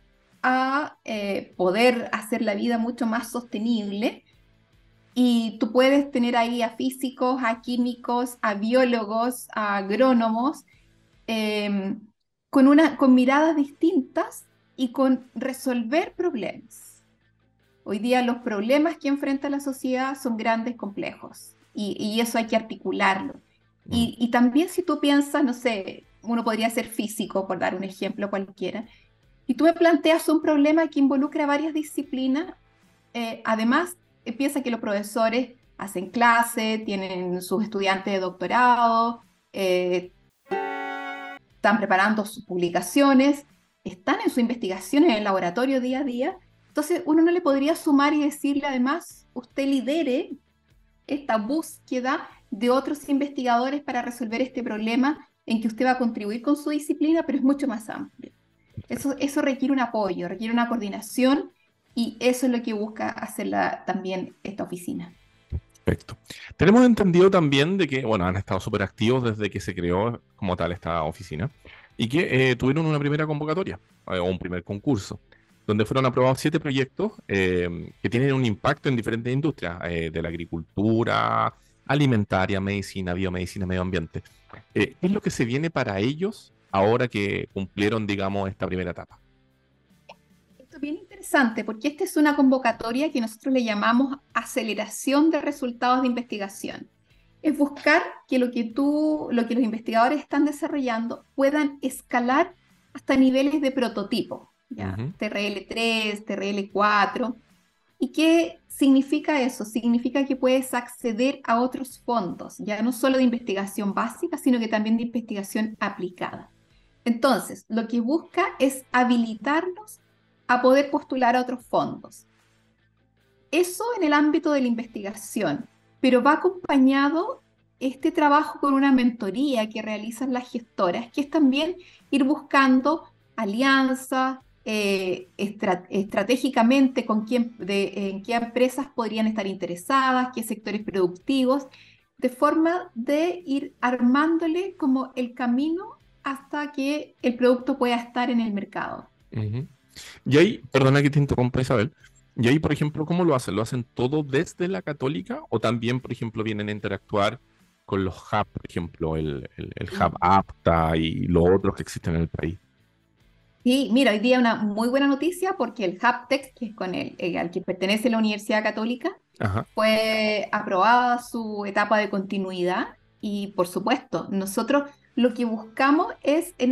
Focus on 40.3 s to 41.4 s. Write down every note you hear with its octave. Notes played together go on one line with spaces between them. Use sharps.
C#4 G4 A4 F#5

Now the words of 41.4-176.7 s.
están preparando sus publicaciones, están en su investigación en el laboratorio día a día. Entonces uno no le podría sumar y decirle además, usted lidere esta búsqueda de otros investigadores para resolver este problema en que usted va a contribuir con su disciplina, pero es mucho más amplio. Eso, eso requiere un apoyo, requiere una coordinación y eso es lo que busca hacer también esta oficina. Perfecto. Tenemos entendido también de que, bueno, han estado súper activos desde que se creó como tal esta oficina y que eh, tuvieron una primera convocatoria eh, o un primer concurso donde fueron aprobados siete proyectos eh, que tienen un impacto en diferentes industrias de la agricultura, alimentaria, medicina, biomedicina, medio ambiente. ¿Qué es lo que se viene para ellos ahora que cumplieron, digamos, esta primera etapa? Interesante porque esta es una convocatoria que nosotros le llamamos aceleración de resultados de investigación. Es buscar que lo que tú, lo que los investigadores están desarrollando puedan escalar hasta niveles de prototipo, ¿ya? TRL3, TRL4. ¿Y qué significa eso? Significa que puedes acceder a otros fondos, ya no solo de investigación básica, sino que también de investigación aplicada. Entonces, lo que busca es habilitarlos a poder postular a otros fondos. Eso en el ámbito de la investigación, pero va acompañado este trabajo con una mentoría que realizan las gestoras, que es también ir buscando alianzas eh, estratégicamente con quién, en qué empresas podrían estar interesadas, qué sectores productivos, de forma de ir armándole como el camino hasta que el producto pueda estar en el mercado. Y ahí, perdona que te interrumpa Isabel, y ahí, por ejemplo, ¿cómo lo hacen? ¿Lo hacen todo desde la católica o también, por ejemplo, vienen a interactuar con los hubs, por ejemplo, el, el, hub APTA y los otros que existen en el país? Sí, mira, hoy día una muy buena noticia porque el HubTex, que es con el, eh, al que pertenece la Universidad Católica, fue aprobada su etapa de continuidad y, por supuesto, nosotros lo que buscamos es en